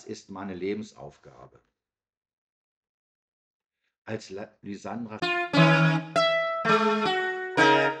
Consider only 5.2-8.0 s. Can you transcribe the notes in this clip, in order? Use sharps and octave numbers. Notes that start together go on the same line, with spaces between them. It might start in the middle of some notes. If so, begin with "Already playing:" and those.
F4
D#3 C#4
E5
G#3 A3
F#4
C#3 D#4 A#4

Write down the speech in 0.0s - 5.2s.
ist meine Lebensaufgabe? Als Lysandra